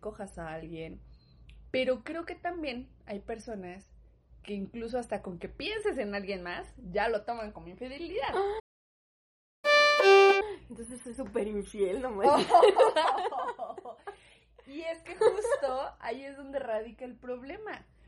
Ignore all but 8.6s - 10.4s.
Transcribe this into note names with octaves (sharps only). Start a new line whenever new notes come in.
D5
G4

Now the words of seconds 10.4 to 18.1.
Entonces es súper infiel, no me y es que justo ahí es donde radica el problema.